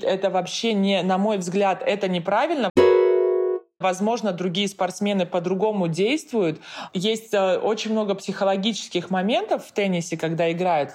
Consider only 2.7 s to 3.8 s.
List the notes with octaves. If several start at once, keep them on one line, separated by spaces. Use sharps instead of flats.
F#4 G#4 A#4 B4 C#5 E5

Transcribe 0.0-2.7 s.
Это вообще не, на мой взгляд, это неправильно.